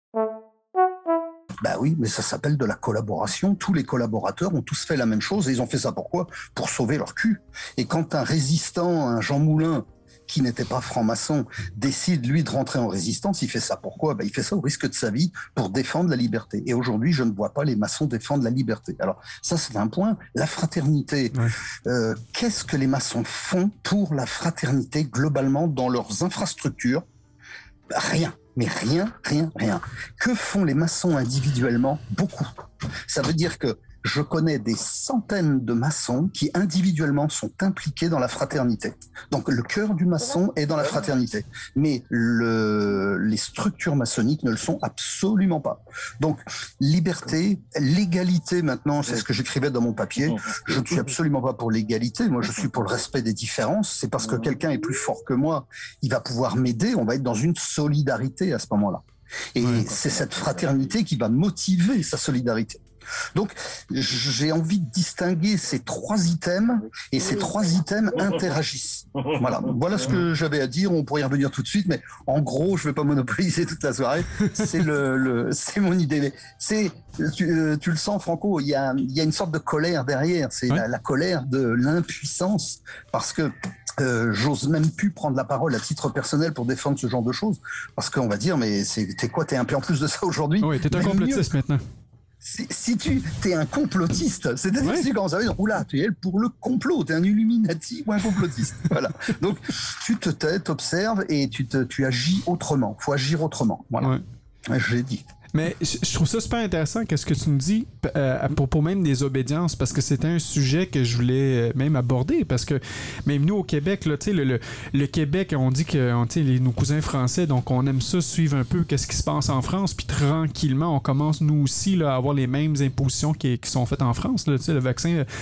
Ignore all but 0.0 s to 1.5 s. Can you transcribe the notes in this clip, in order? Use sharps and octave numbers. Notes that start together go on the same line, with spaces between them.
A3
F#4
E4